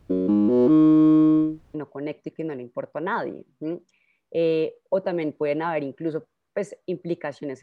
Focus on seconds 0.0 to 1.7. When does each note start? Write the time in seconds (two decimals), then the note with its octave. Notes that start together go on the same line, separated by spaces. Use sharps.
0.09 F#2
0.28 G#2
0.49 B2
0.68 D#3